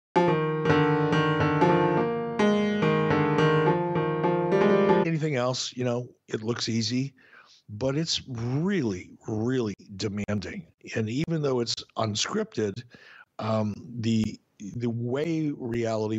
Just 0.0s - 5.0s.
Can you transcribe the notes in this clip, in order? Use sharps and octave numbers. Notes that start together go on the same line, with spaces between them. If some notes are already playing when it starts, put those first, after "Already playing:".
F3
D#3
D#3
D3
D#3
D3
F3
D#3
A#3
G#3
D#3
D3
D#3
F3
D#3
F3
G3
G#3
G3
F3